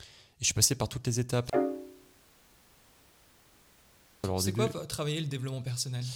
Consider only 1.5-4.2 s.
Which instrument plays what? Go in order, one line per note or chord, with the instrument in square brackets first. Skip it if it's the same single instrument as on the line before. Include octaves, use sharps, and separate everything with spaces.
[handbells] C#4 D#4 F#4 G#4 D5 F5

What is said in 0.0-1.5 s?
Et je suis passé par toutes les étapes.